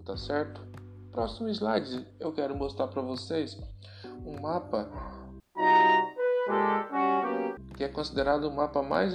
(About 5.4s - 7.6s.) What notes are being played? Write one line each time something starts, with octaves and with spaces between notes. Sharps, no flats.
C3 G3 D#4 F4 F#4 A#5
B4
A#2 G#3 G4 A4
G3 C#4 F#4
F#3 A#3 B3 C#4 G4